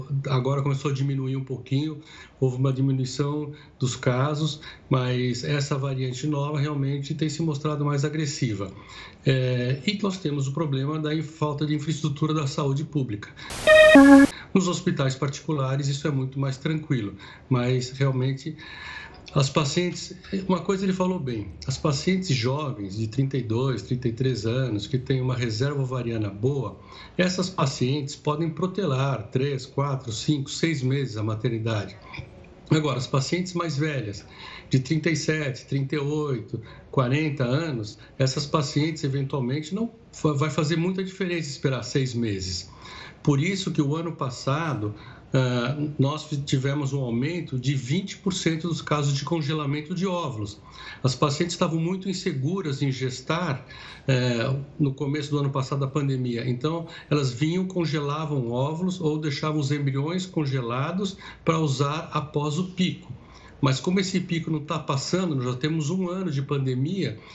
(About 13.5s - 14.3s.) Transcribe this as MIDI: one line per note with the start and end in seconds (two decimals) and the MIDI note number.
13.67 13.95 75
13.95 14.25 61